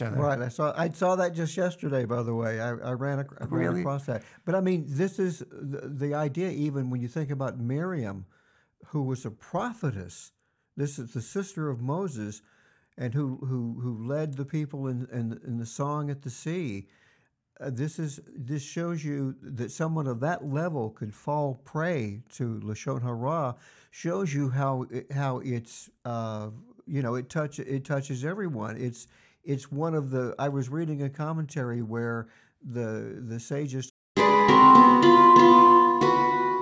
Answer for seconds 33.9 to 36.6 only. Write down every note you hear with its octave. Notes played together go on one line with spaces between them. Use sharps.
G#3 G#4 B4 D5
C4 F#4 A#4
B3
F4 B5
B3 F4
F#4 B4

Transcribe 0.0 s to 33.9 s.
other Right. I saw. I saw that just yesterday. By the way, I, I ran, ac- I ran Really? across that. But I mean, this is the, the idea. Even when you think about Miriam, who was a prophetess, this is the sister of Moses, and who who who led the people in in, in the song at the sea. Uh, this is this shows you that someone of that level could fall prey to lashon hara. Shows you how how it's uh, you know it touch it touches everyone. It's it's one of the. I was reading a commentary where the the sages